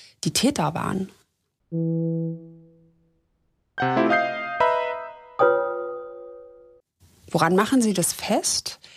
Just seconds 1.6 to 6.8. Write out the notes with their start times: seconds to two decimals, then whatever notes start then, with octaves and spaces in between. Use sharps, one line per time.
1.73 E3
3.78 C3 F#5 G6
3.96 A3 C4 E4 F4 G4
4.09 D#5 F5 D#6 G6 C7
4.60 B4 D#5 E5 A#5 B5 E6
5.39 F4 B4 C#5 G5 D#6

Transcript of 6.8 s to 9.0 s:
Woran machen sie das fest?